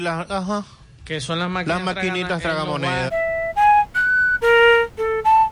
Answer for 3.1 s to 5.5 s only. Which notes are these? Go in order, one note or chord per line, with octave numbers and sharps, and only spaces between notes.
E5
G#5
F#6
A#4
A4
A5